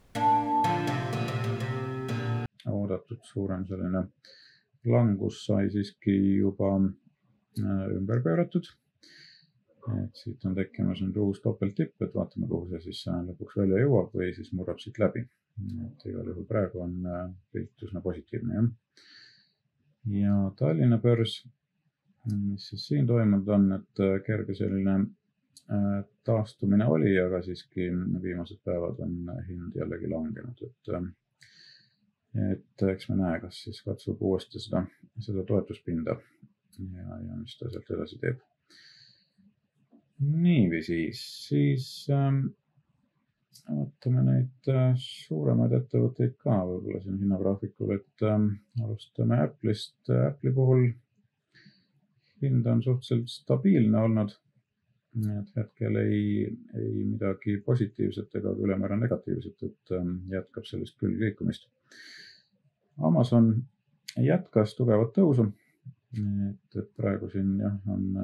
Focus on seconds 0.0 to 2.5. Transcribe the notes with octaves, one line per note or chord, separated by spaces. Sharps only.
A#3 D4
D3 F3
C3
A#2 D3
C3
A#2
C3
A#2 D3